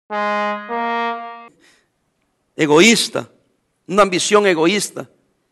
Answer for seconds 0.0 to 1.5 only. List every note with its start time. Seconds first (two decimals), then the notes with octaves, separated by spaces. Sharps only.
0.12 G#3
0.70 A#3